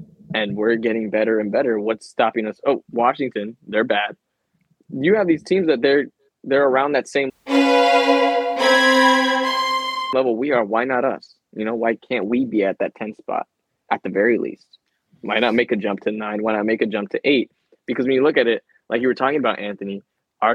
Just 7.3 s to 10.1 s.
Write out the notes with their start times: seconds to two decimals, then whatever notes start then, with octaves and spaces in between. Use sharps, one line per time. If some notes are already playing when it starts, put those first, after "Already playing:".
7.47 C#4 B4 F5
8.58 C4 B5 G#6
9.43 C6